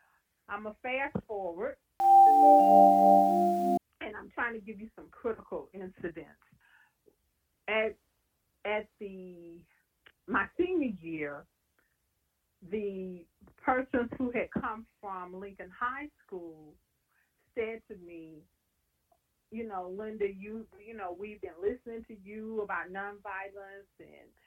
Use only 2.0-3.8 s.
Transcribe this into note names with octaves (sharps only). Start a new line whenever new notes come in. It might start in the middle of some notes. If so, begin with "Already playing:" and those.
Already playing: F4 G5
G5
D4 A4
D5
G3 F5
G3
F4
C4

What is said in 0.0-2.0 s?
I'm a fast forward